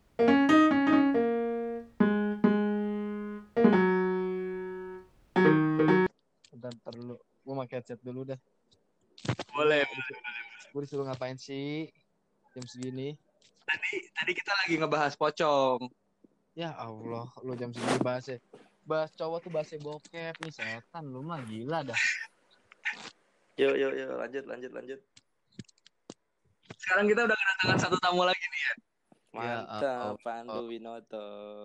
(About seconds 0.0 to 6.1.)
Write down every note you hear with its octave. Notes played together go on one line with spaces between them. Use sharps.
A#3
C#4
D#4
C#4
D#4
C#4
A#3
G#3
G#3
A#3
G#3
F#3
F#3
D#3
D#3
F#3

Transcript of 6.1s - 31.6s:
Bentar, bentar dulu. Gue pakai headset dulu dah. Boleh. Gue disuruh ngapain sih jam segini? Tadi tadi kita lagi ngebahas pocong. Ya Allah, lu jam segini bahas ya bahas cowok tuh bahasa bokep nih setan lu mah gila dah. Yuk yuk yuk lanjut lanjut lanjut. Sekarang kita udah kedatangan satu tamu lagi nih ya. Mantap, ya, oh, Pandu oh. Winoto.